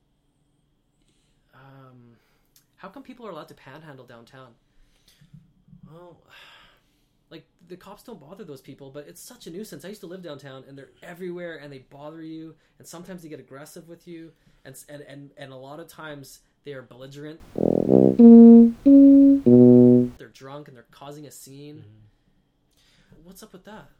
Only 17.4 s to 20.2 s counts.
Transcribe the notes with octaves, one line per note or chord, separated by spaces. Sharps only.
E1
C2
A#3
C#4
B2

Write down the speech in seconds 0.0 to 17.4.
um how come people are allowed to panhandle downtown? well, Like the cops don't bother those people, but it's such a nuisance. I used to live downtown, and they're everywhere, and they bother you, and sometimes they get aggressive with you, and and and, and a lot of times they are belligerent,